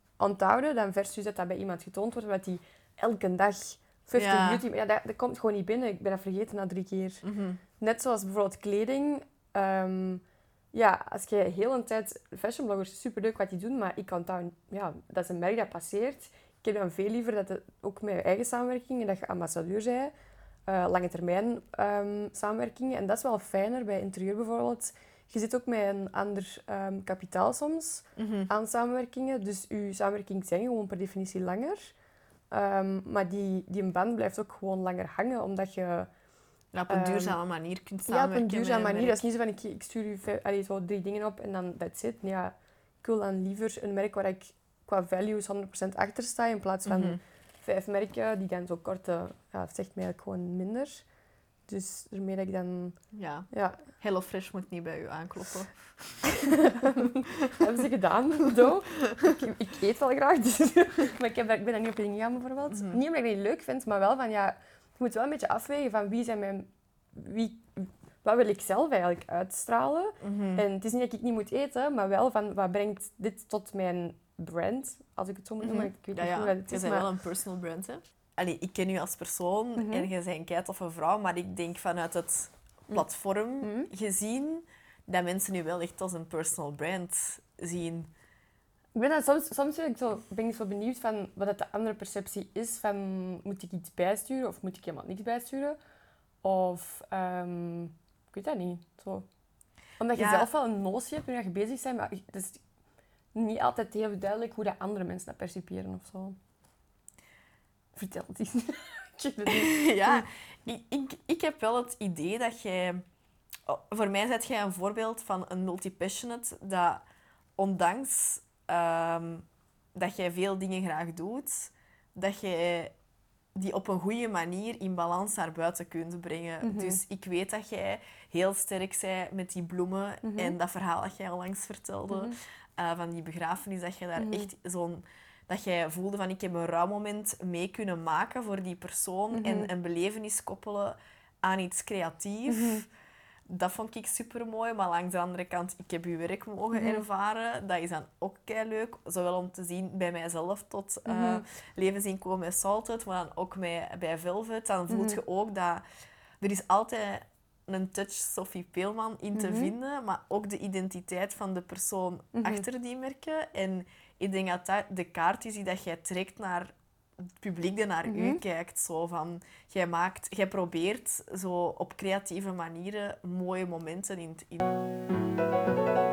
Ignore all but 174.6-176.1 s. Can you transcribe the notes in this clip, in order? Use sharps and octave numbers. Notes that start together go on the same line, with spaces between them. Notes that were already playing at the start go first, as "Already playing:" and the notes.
Already playing: B2 F#3 C#5 F#5
A2 F#3
B4 E5
C#5 F#5
B2 F#3 B4
A4 C#5
B4 E5
C#5 F#5